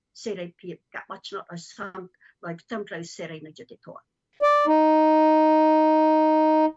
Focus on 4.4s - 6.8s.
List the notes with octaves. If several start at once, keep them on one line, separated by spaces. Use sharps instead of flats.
D5
D#4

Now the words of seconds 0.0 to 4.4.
សេរីភាពការបោះឆ្នោតឲ្យសមដោយត្រឹមត្រូវសេរីនិងយុត្តិធម៌